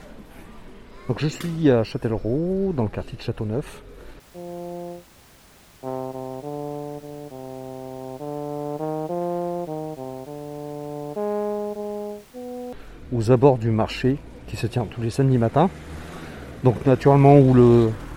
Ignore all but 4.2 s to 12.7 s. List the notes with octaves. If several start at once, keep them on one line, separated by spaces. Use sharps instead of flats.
F3
C3
C3
D3
D3
C3
D3
D#3
F3
D#3
C3
D3
G#3
G#3
B3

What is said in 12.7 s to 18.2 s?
aux abords du marché qui se tient tous les samedis matins. Donc naturellement où le